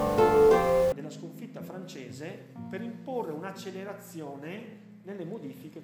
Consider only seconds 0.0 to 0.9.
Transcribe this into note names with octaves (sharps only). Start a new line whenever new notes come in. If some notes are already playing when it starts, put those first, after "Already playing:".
Already playing: G2 D3 A3 C4
F4 A4
F2 F3 C4 G4 C5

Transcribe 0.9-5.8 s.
della sconfitta francese per imporre un'accelerazione nelle modifiche